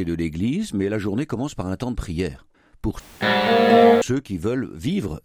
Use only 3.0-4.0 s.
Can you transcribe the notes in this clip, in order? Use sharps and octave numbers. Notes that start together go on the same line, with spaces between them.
G#2 G3
A#3
A#3